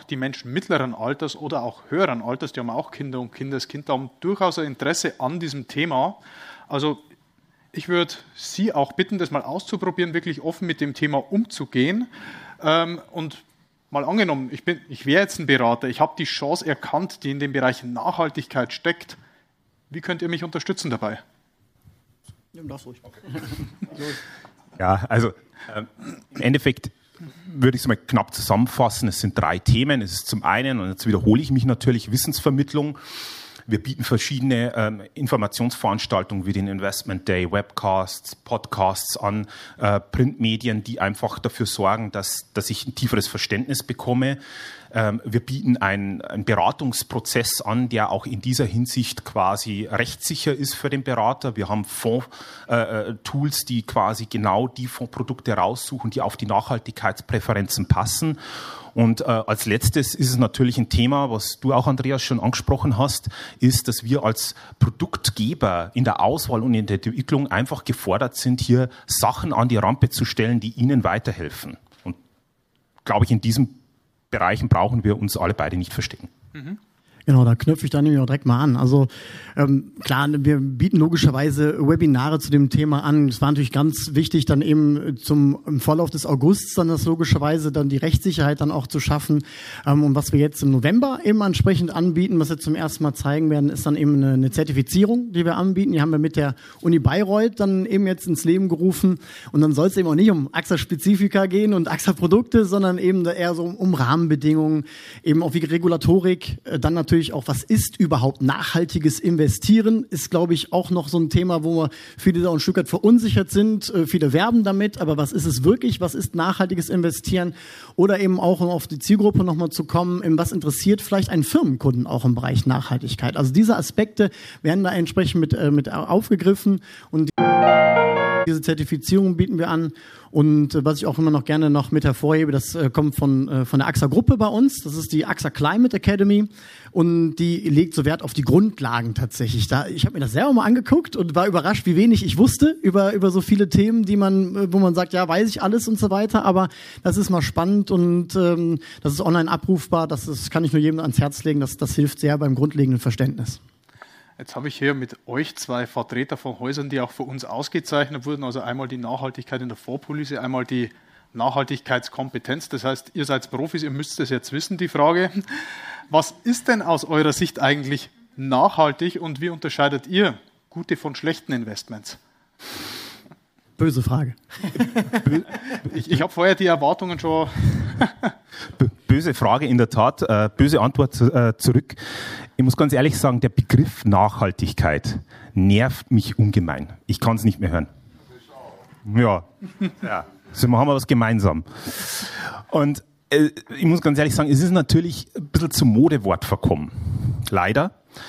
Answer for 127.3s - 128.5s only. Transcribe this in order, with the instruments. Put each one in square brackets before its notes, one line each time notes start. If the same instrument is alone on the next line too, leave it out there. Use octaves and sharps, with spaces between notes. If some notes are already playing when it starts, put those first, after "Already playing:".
[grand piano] A#2 F3 A#3 G5
D#5
F5
A#4
C#5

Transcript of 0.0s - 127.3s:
die Menschen mittleren Alters oder auch höheren Alters, die haben auch Kinder und Kindeskinder, haben durchaus ein Interesse an diesem Thema. Also ich würde Sie auch bitten, das mal auszuprobieren, wirklich offen mit dem Thema umzugehen. Ähm, und mal angenommen, ich, ich wäre jetzt ein Berater, ich habe die Chance erkannt, die in dem Bereich Nachhaltigkeit steckt. Wie könnt ihr mich unterstützen dabei? Ja, darfst ruhig. ja, also ähm, im Endeffekt würde ich es mal knapp zusammenfassen. Es sind drei Themen. Es ist zum einen, und jetzt wiederhole ich mich natürlich, Wissensvermittlung. Wir bieten verschiedene ähm, Informationsveranstaltungen wie den Investment Day, Webcasts, Podcasts an, äh, Printmedien, die einfach dafür sorgen, dass, dass ich ein tieferes Verständnis bekomme. Ähm, wir bieten einen, einen Beratungsprozess an, der auch in dieser Hinsicht quasi rechtssicher ist für den Berater. Wir haben Fondstools, äh, die quasi genau die Fondprodukte raussuchen, die auf die Nachhaltigkeitspräferenzen passen. Und äh, als letztes ist es natürlich ein Thema, was du auch, Andreas, schon angesprochen hast, ist, dass wir als Produktgeber in der Auswahl und in der Entwicklung einfach gefordert sind, hier Sachen an die Rampe zu stellen, die ihnen weiterhelfen. Und glaube ich, in diesen Bereichen brauchen wir uns alle beide nicht verstecken. Mhm. Genau, da knüpfe ich dann nämlich auch direkt mal an. Also ähm, klar, wir bieten logischerweise Webinare zu dem Thema an. Es war natürlich ganz wichtig, dann eben zum im Vorlauf des Augusts dann das logischerweise dann die Rechtssicherheit dann auch zu schaffen. Ähm, und was wir jetzt im November eben entsprechend anbieten, was wir zum ersten Mal zeigen werden, ist dann eben eine, eine Zertifizierung, die wir anbieten. Die haben wir mit der Uni Bayreuth dann eben jetzt ins Leben gerufen. Und dann soll es eben auch nicht um AXA-Spezifika gehen und AXA-Produkte, sondern eben eher so um Rahmenbedingungen, eben auch wie Regulatorik, äh, dann natürlich natürlich auch, was ist überhaupt nachhaltiges Investieren, ist, glaube ich, auch noch so ein Thema, wo viele da ein Stück weit verunsichert sind. Äh, viele werben damit, aber was ist es wirklich? Was ist nachhaltiges Investieren? Oder eben auch, um auf die Zielgruppe nochmal zu kommen, was interessiert vielleicht einen Firmenkunden auch im Bereich Nachhaltigkeit? Also diese Aspekte werden da entsprechend mit, äh, mit aufgegriffen und